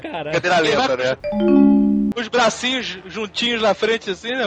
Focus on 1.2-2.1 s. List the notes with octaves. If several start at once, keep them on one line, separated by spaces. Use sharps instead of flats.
D5
G#3
F4
C#4
G#3